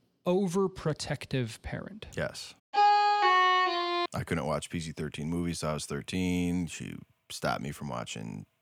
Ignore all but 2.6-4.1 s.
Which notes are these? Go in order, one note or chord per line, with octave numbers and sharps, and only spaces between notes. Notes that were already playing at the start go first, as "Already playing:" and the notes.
G#4
F#4
F4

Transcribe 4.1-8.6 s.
I couldn't watch PG 13 movies. I was 13. She stopped me from watching